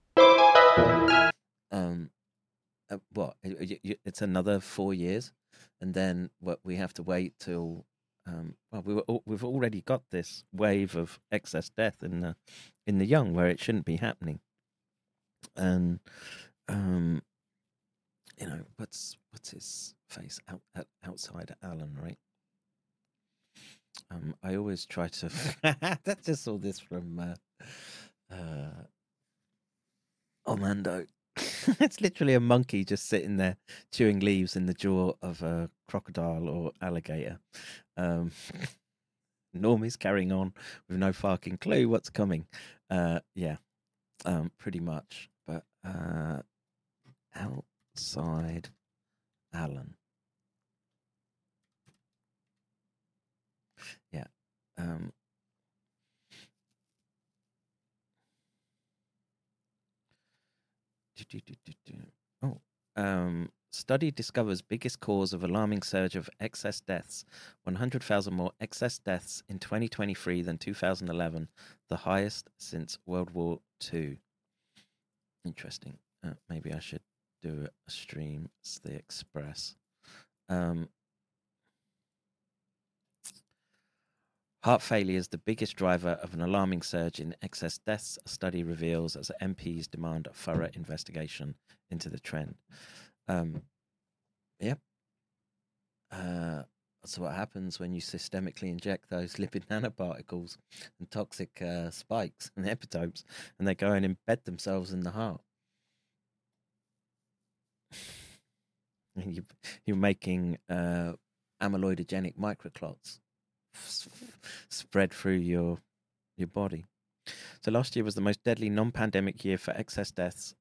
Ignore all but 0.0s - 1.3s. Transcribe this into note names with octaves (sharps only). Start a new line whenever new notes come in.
E4 C5 E5 D6
G#5
B4 D#5 E5
E2 A#2
E4
E5 G#5 F6